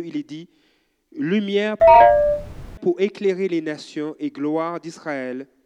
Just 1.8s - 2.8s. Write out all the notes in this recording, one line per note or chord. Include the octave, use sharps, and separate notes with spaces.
E5
A#5
F5
D5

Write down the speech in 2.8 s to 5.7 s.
pour éclairer les nations et gloire d'Israël,